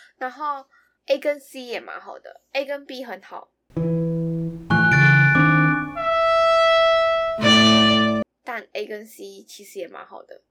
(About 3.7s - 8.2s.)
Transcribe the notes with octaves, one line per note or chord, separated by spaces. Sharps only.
E3
A2 E3 F3 G#5 C#6 F#6
C#3 E3 F#6 A6 D7
D#3 C4 D4 D6
E5
A2 D5